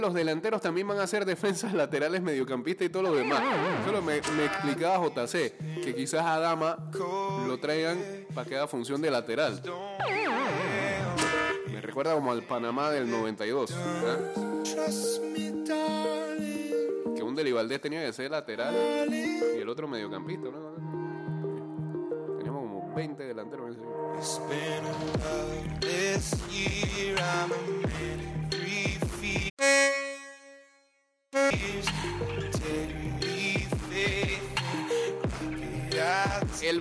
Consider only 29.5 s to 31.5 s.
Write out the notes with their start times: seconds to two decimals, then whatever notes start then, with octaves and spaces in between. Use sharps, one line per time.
29.61 C#4
31.35 C#4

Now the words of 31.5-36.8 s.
El